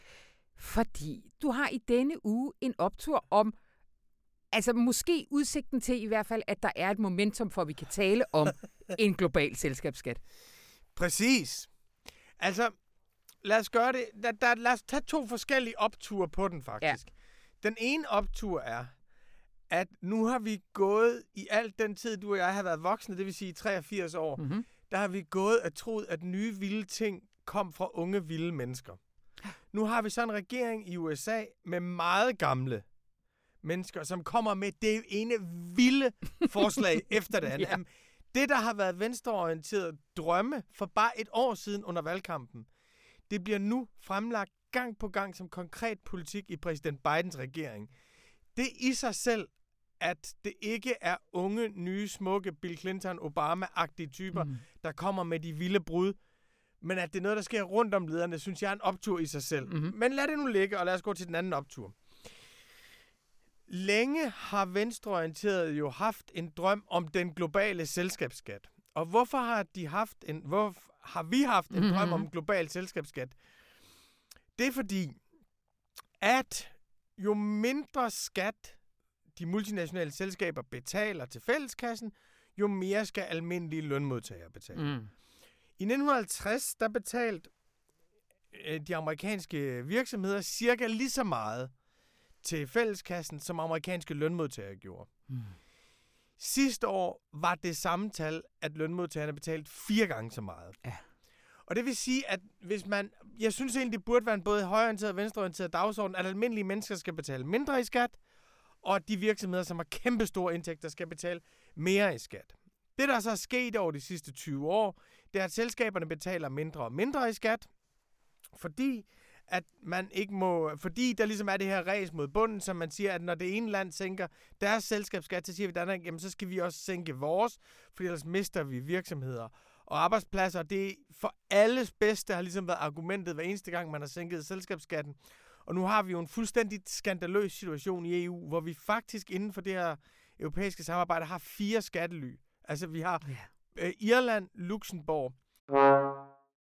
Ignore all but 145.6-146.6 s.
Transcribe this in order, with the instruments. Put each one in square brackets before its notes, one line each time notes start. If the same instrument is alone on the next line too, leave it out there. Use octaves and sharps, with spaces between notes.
[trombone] C#3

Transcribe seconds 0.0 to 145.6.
Fordi du har i denne uge en optur om, altså måske udsigten til i hvert fald, at der er et momentum for, at vi kan tale om en global selskabsskat. Præcis. Altså, lad os gøre det. Der, der, lad os tage to forskellige opture på den, faktisk. Ja. Den ene optur er, at nu har vi gået i alt den tid, du og jeg har været voksne, det vil sige 83 år, mm-hmm. der har vi gået og troet, at nye vilde ting kom fra unge vilde mennesker. Nu har vi så en regering i USA med meget gamle mennesker, som kommer med det ene vilde forslag efter det andet. ja. Det, der har været venstreorienteret drømme for bare et år siden under valgkampen, det bliver nu fremlagt gang på gang som konkret politik i præsident Bidens regering. Det i sig selv, at det ikke er unge, nye, smukke Bill Clinton, Obama-agtige typer, mm. der kommer med de vilde brud, men at det er noget, der sker rundt om lederne, synes jeg er en optur i sig selv. Mm-hmm. Men lad det nu ligge, og lad os gå til den anden optur. Længe har venstreorienteret jo haft en drøm om den globale selskabsskat. Og hvorfor har de haft en hvor har vi haft en mm-hmm. drøm om global selskabsskat? Det er fordi at jo mindre skat de multinationale selskaber betaler til fælleskassen, jo mere skal almindelige lønmodtagere betale. Mm. I 1950 der betalte øh, de amerikanske virksomheder cirka lige så meget til fælleskassen, som amerikanske lønmodtagere gjorde. Mm. Sidste år var det samme tal, at lønmodtagerne betalte fire gange så meget. Ja. Og det vil sige, at hvis man... Jeg synes egentlig, det burde være en både højorienteret og venstreorienteret dagsorden, at almindelige mennesker skal betale mindre i skat, og at de virksomheder, som har kæmpe store indtægter, skal betale mere i skat. Det, der så er sket over de sidste 20 år, det er, at selskaberne betaler mindre og mindre i skat, fordi at man ikke må, fordi der ligesom er det her ræs mod bunden, som man siger, at når det ene land sænker deres selskabsskat, så siger vi Danmark, jamen så skal vi også sænke vores, for ellers mister vi virksomheder og arbejdspladser. Det for alles bedste har ligesom været argumentet hver eneste gang, man har sænket selskabsskatten. Og nu har vi jo en fuldstændig skandaløs situation i EU, hvor vi faktisk inden for det her europæiske samarbejde har fire skattely. Altså vi har ja. øh, Irland, Luxembourg,